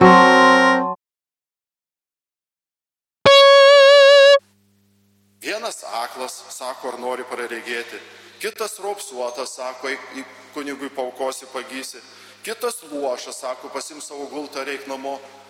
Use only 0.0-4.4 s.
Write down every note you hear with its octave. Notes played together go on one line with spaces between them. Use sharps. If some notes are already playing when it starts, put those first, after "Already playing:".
F#3 C4 A#4 A5 C6
C#5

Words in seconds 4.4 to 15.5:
Vienas aklas sako, ar nori praregėti, kitas ropsuotas sako, kunigui paukosi pagysi, kitas luošas sako, pasim savo gultą reik namo.